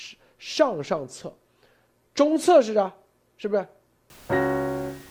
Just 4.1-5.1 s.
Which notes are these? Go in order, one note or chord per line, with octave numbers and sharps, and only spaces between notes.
C#2 C#4 F#4 A#6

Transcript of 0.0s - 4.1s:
上上策，中策是啥？是不是